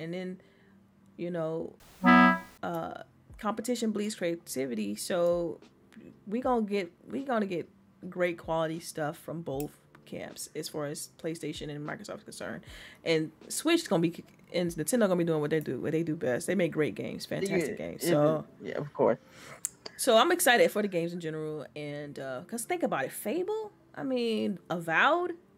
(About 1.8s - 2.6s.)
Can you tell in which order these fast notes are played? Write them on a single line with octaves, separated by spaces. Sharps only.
F#3 B3 E4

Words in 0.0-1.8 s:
and then you know